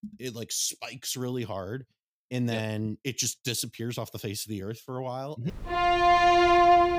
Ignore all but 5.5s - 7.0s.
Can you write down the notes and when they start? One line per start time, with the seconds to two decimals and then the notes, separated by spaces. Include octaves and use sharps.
5.70 F4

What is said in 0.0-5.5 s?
it like spikes really hard and Yep. then it just disappears off the face of the earth for a while Mhm.